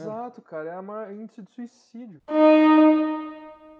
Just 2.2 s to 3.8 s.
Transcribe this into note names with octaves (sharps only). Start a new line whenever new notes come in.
D#4